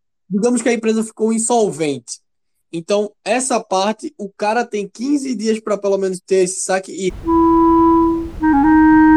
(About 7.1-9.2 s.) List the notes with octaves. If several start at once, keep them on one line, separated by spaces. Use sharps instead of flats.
E4
D#4
C#4
D#4